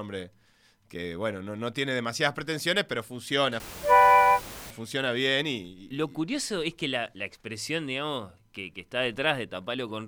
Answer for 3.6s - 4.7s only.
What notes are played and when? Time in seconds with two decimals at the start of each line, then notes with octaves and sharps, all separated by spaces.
3.83 D5
3.87 B4
3.91 G5